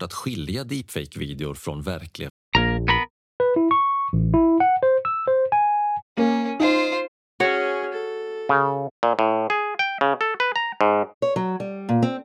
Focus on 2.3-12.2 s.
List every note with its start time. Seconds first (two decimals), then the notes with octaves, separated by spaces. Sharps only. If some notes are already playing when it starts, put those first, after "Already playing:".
2.55 A#1 A#3 A#4 A#5
2.88 B3 A#4 B5
3.40 B4
3.56 E4
3.71 C#6
4.13 A1
4.34 E4
4.60 F#5
4.83 C5
5.05 E6
5.27 C5
5.52 G#5
6.17 A#3 C#4
6.60 D#4 F4 C5
7.40 C#4 F#4 G#4 C#5
7.92 A4
8.49 C#3
9.03 A#2
9.19 A2
9.50 G#4
9.79 G5
10.01 C#3
10.21 A4
10.40 B4
10.56 A#5
10.81 G#2
11.22 C#5
11.36 F#3
11.60 G3
11.89 A#2
12.02 C4